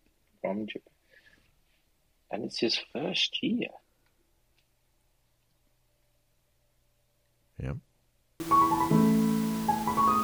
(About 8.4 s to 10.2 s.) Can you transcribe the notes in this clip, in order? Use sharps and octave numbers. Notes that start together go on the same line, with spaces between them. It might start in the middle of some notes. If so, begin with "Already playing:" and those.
Already playing: E3
C#6
B5
A5
B5
E3 A3 C#4
G#5
B5
C#6
D#6